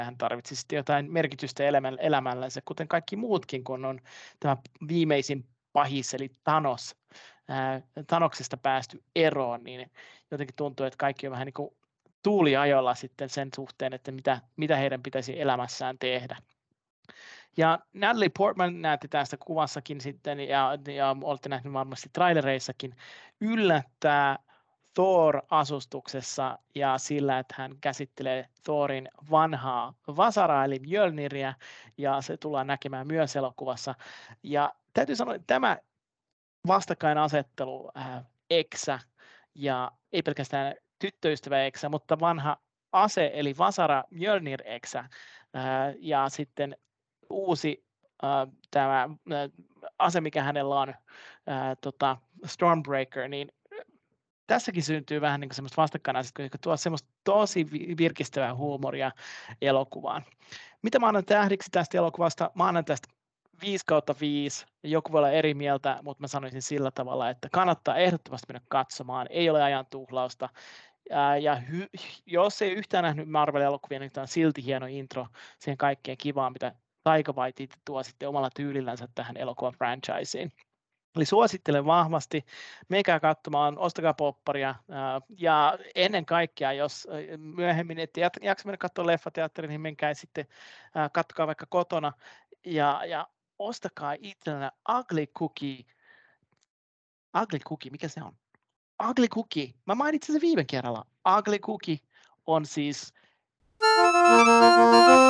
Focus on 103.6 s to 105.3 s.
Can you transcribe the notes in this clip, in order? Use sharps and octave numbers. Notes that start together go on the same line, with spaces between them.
A4 F6
F4
E6
F4
E6
A#3
D6
A#3 E6
F4 F6
A#3
F4 F6
C4 E6